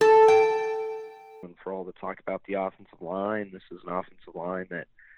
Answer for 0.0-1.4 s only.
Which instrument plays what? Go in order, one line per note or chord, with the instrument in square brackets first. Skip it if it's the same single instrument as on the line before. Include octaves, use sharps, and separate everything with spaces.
[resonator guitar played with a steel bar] A4
G5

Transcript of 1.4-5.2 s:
And for all the talk about the offensive line, this is an offensive line that